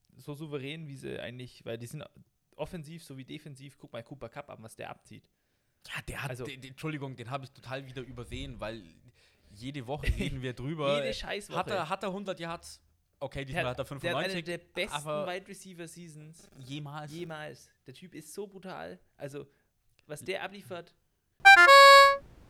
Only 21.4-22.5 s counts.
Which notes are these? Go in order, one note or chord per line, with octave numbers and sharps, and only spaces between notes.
G5
F4
C#5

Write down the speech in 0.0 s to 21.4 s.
so souverän, wie sie eigentlich, weil die sind offensiv sowie defensiv, guck mal Cooper Cup an, was der abzieht. Ja, der hat, also, den, Entschuldigung, den habe ich total wieder übersehen, weil jede Woche reden wir drüber. jede Scheißwoche. Hat er, hat er 100 Yards? Okay, diesmal der, hat er 95. Der hat eine der besten Wide Receiver Seasons. Jemals. Jemals. Der Typ ist so brutal. Also, was der abliefert,